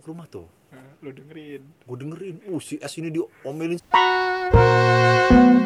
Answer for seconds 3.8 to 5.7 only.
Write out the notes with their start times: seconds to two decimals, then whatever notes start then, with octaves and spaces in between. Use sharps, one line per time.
3.94 F#4 A#5 B5 C#6
4.54 A#2 F#4 A#4 C5
5.30 F#3 A3 B3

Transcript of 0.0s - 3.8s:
rumah tuh. Ah, lo dengerin. gue dengerin uh si S ini diomelin